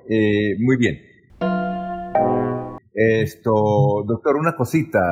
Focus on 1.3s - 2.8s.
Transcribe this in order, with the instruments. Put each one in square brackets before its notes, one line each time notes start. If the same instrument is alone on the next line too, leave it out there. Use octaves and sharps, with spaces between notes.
[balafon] F#3 B4 [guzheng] F4
[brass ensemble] G#2 B2 [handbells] D#5 G5